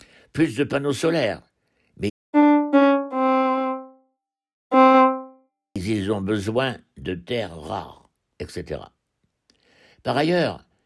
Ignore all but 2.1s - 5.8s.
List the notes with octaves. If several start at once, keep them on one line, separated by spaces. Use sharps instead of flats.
D4
C#4
C4
C4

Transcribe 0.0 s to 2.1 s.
Plus de panneaux solaires, mais